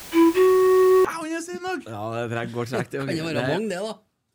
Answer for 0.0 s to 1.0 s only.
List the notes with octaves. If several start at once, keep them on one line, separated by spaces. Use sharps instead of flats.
E4
F#4